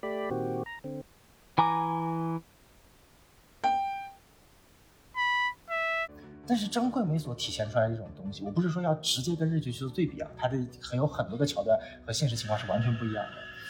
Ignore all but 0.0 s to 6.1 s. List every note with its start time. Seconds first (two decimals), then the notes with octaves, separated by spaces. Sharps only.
0.03 A3 G4 D5 B5
0.30 A#2 D#3 C4 F#4 G4
0.66 A#5
0.84 D3 C4
1.58 E3 G#5 A#5 D6
3.64 G5
5.16 B5
5.70 E5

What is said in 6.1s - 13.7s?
但是张桂梅所体现出来的这种东西，我不是说要直接跟日剧去做对比啊，它的很有很多的桥段和现实情况是完全不一样的。